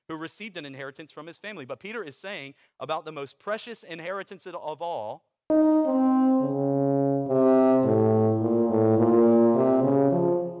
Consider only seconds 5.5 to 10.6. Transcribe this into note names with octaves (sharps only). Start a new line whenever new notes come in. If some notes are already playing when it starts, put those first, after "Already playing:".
Already playing: D#4
C4
C#3
C3
A2
A#2
A2
A#2
C3
C#3
F3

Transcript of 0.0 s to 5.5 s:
who received an inheritance from his family. But Peter is saying about the most precious inheritance of all,